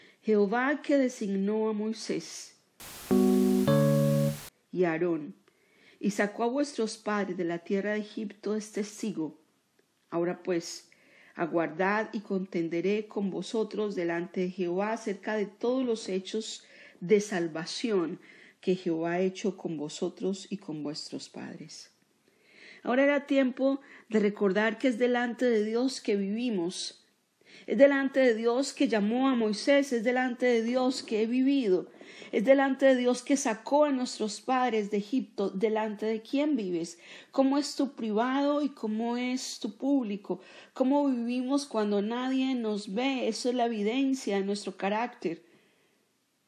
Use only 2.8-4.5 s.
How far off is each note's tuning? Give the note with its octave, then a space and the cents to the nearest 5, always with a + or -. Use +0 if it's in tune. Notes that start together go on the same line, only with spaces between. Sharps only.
G3 +15 B3 +20 F#4 +10
D3 +0 A3 +0 C#5 +0